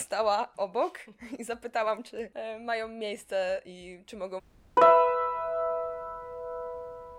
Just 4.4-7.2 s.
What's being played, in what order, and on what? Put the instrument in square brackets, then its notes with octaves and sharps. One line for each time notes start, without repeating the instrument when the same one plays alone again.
[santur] B4 E5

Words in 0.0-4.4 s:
stała obok i zapytałam, czy e, mają miejsce i czy mogą